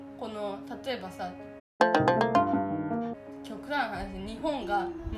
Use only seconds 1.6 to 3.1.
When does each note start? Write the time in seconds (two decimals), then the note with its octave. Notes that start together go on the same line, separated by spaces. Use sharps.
1.80 F3 A3
1.95 C2 D#3
2.08 F3
2.16 A3 A#3
2.35 G2 F4
2.53 G2
2.71 D#3
2.90 A#3